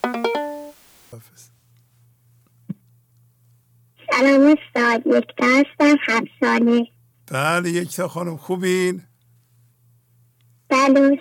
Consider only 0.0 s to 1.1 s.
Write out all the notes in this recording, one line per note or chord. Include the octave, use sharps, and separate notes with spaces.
B3
A#3
A#4
D4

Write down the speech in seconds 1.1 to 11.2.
حافظ سلام استاد. یک هستم هفت ساله. بله یک تا خانم خوبین. بله